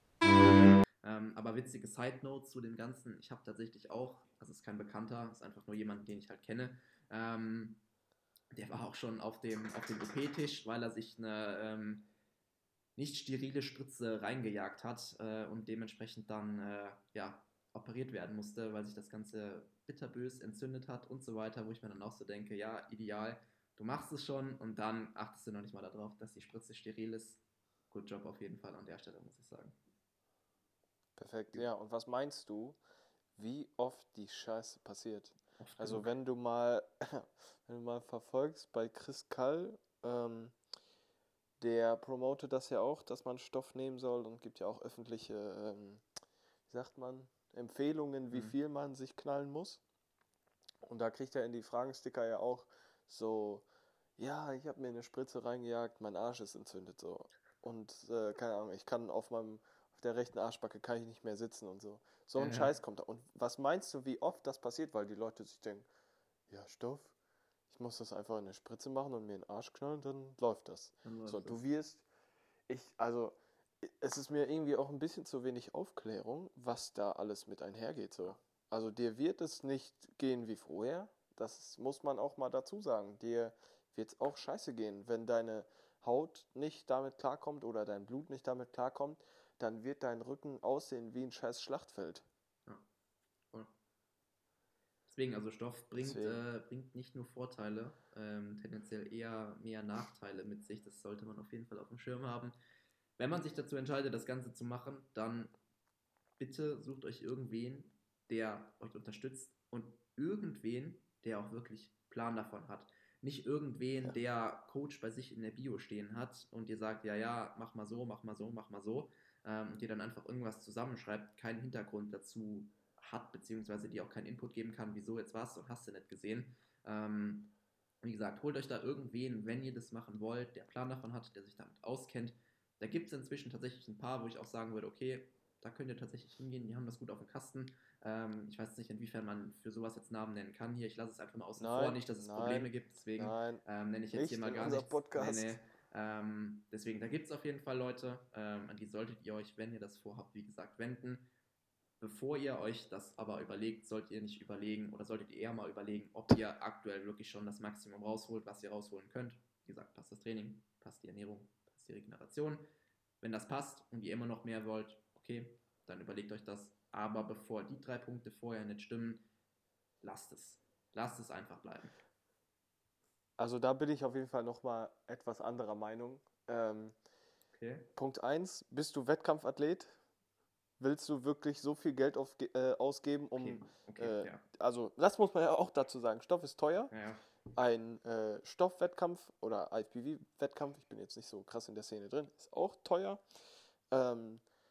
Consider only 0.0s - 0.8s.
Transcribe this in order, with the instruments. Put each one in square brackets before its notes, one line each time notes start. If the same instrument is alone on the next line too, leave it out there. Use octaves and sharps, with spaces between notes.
[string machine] G2 [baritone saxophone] E4